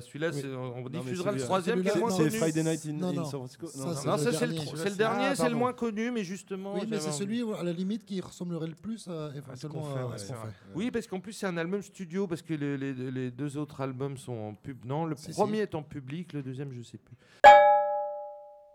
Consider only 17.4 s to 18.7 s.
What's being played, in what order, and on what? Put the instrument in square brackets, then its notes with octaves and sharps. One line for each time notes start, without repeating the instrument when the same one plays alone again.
[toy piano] D5 G#5 E6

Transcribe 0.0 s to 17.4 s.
Celui-là, Oui. on diffusera le celui-là- troisième qui est celui-là, moins non, C'est. Friday Night in, Non, in non. San Francisco. Non, c'est- Non, le ça c'est le, dernier. c'est le Ah, le moins connu, mais justement. oui, mais c'est celui à la limite qui ressemblerait le plus à, éventuellement fait, à ouais, ce c'est qu'on vrai. fait. Oui, parce qu'en plus c'est un album studio, parce que les, les- les deux autres albums sont en pub. Non, le Si, premier si. est en public, le deuxième je sais plus.